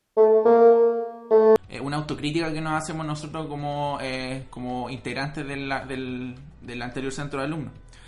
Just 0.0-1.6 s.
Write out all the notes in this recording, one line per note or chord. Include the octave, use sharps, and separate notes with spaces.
A3
A#3
A3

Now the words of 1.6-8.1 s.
una autocrítica que nos hacemos nosotros como, como integrantes del, del anterior centro de alumnos.